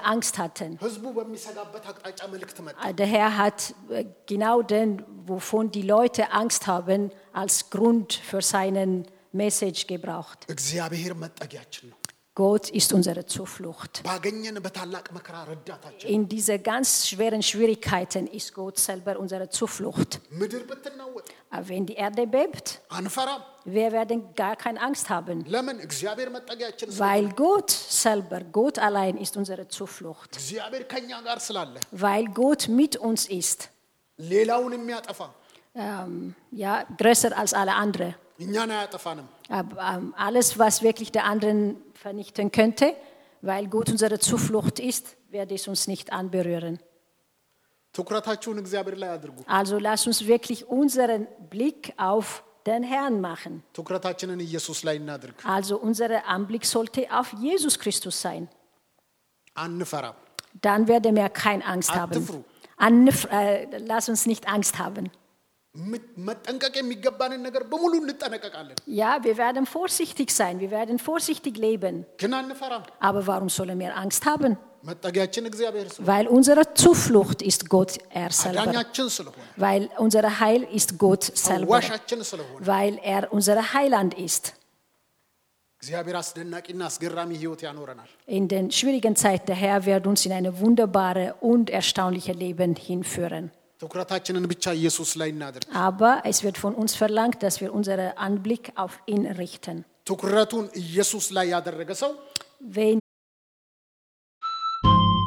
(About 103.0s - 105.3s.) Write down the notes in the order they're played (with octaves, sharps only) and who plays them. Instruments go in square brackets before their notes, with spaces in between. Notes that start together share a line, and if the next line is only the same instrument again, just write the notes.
[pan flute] E6
[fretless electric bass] G1 G#2 F3 [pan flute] C6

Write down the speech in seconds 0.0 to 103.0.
Angst hatten. Äh, der Herr hat äh, genau den, wovon die Leute Angst haben, als Grund für seinen Message gebraucht. Gott ist unsere Zuflucht. In diese ganz schweren Schwierigkeiten ist Gott selber unsere Zuflucht. Aber wenn die Erde bebt, wir werden gar keine Angst haben. Weil Gott selber, Gott allein ist unsere Zuflucht. Weil Gott mit uns ist. Ähm, ja, größer als alle anderen. Aber ähm, alles, was wirklich der anderen vernichten könnte, weil Gott unsere Zuflucht ist, wird es uns nicht anberühren. Also lass uns wirklich unseren Blick auf den Herrn machen. Also unser Anblick sollte auf Jesus Christus sein. Dann werden wir keine Angst haben. Anf äh, lass uns nicht Angst haben. Ja, wir werden vorsichtig sein, wir werden vorsichtig leben. Aber warum sollen wir Angst haben? Weil unsere Zuflucht ist Gott er selber. Weil unser Heil ist Gott selber. Weil er unser Heiland ist. In den schwierigen Zeiten der Herr wird uns in ein wunderbares und erstaunliches Leben hinführen. Aber es wird von uns verlangt, dass wir unseren Anblick auf ihn richten ትኩረቱን